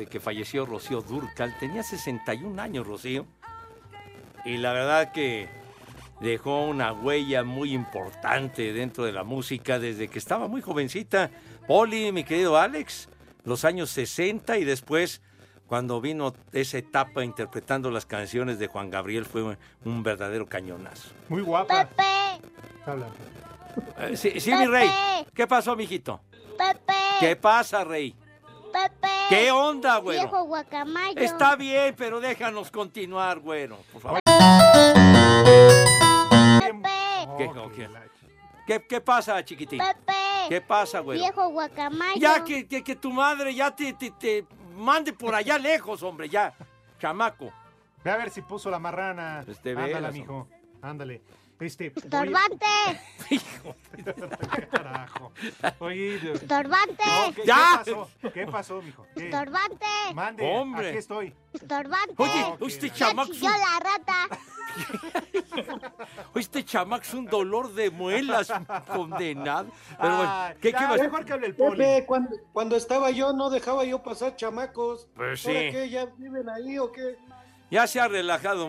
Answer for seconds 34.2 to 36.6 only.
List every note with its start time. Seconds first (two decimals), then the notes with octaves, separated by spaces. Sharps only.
34.27 E4
34.40 F#3
34.59 E5
34.74 D4
34.95 F#2
35.14 A#2
35.45 B2
35.69 C#5
35.86 B5
36.01 E4
36.32 A#2